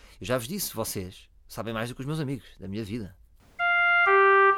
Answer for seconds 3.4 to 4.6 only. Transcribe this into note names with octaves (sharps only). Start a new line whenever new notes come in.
F5
G4